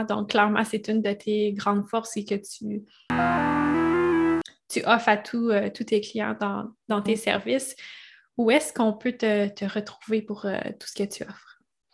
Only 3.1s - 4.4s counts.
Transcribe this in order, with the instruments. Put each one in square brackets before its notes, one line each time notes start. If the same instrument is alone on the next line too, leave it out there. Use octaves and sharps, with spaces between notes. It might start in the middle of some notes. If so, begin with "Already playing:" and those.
Already playing: [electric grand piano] E2 B2 B3
[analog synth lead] F4
D4
D4
E4
F4
E4